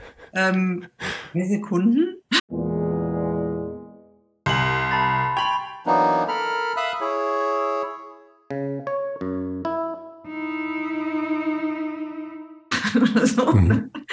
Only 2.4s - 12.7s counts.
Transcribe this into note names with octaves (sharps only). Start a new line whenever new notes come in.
E2 A#2 G#3
C2 G#5 C6 F#7
A5 B5 A6
G5 B5 C#6 G#6 F7
E3 F#3 A#3 B3 D4 D#4
A4 A#4 B5 F6
E5 F5 B5 D#6 F#6
E4 G#4 C#5
C#3
C#5
F#2
E4
D#4 E4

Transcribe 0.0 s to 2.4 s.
Ähm, Sekunden